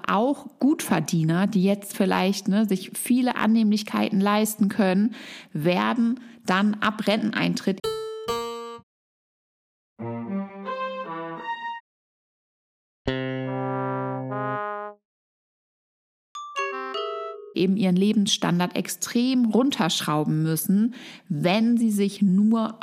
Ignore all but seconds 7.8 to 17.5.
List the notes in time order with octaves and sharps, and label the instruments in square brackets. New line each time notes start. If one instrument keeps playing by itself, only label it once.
[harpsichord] A4
A#3
[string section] A#2
G3
C5
E3
A#5
[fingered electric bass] C3
[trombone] G3
G#3
[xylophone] D6
[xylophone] G4 C#6 F7 [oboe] C#5
[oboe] C4
[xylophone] G#4 A#4 [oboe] E5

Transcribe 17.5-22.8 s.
eben ihren Lebensstandard extrem runterschrauben müssen, wenn sie sich nur